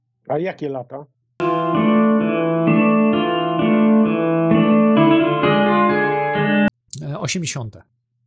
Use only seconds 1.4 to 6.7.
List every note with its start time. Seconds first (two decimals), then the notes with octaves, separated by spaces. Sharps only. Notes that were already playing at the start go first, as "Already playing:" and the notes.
Already playing: E3 F4
1.75 A3 D4
2.21 E3
2.67 A3 D4
3.13 E3 F4
3.59 A3 D4
4.06 E3
4.51 A3 D4
4.97 D3 E4
5.11 E4
5.20 F4
5.43 G#3 D4 G#4
5.66 F4
5.89 D3 G#4
6.35 G#3 D4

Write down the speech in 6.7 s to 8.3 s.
E, 80.